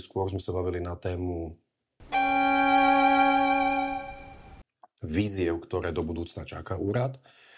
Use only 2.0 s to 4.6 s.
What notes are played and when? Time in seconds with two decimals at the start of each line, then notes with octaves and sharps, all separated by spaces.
2.12 C#4 G5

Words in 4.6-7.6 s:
víziev, ktoré do budúcna čaká úrad.